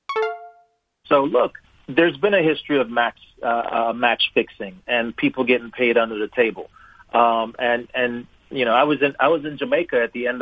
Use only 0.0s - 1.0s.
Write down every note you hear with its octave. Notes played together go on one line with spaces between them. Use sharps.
C#6
A4
F5